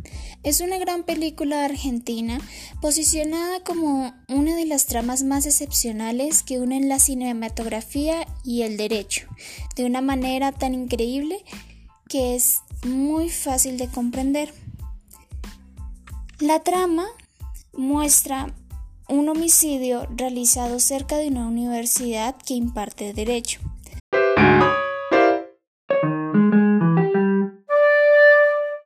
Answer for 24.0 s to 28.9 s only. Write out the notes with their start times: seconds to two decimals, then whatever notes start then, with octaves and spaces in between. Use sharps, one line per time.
24.13 G4 B4 C5 E5
24.37 D2 G#2 F#4 G#5 D7
24.61 C#5 B5 D#6
25.11 E4 G4 A#4 C5 D5 F5
25.90 C#5
26.03 D#3
26.34 G#3
26.52 G#3
26.81 E3
26.97 G4
27.14 G3
27.69 D5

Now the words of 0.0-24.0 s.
Es una gran película argentina posicionada como una de las tramas más excepcionales que unen la cinematografía y el derecho, de una manera tan increíble que es muy fácil de comprender. La trama muestra un homicidio realizado cerca de una universidad que imparte derecho.